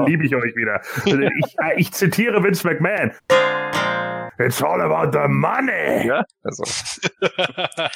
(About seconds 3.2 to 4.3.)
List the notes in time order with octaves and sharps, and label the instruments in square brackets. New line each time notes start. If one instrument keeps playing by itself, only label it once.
[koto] D3 G#3 C4 F4 G#4 [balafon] C5
[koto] A#2 F3 G#3 C4